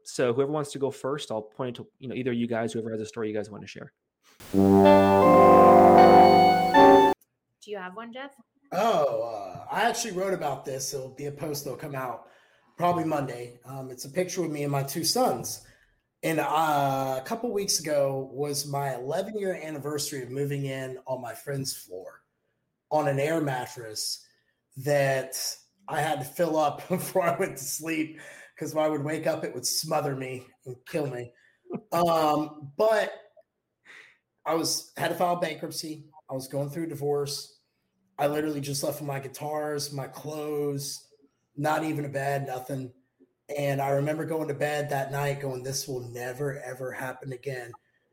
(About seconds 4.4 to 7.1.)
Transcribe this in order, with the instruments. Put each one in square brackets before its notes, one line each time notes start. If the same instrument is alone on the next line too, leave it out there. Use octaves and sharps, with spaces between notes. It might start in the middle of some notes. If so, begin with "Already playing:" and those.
[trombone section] G2
[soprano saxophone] D4
[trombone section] G2 F3 B3 [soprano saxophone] C5
[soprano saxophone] F#5
[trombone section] G#1 C#4 G4 [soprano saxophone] A5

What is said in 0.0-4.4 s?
So whoever wants to go first, I'll point to you know either you guys, whoever has a story you guys want to share.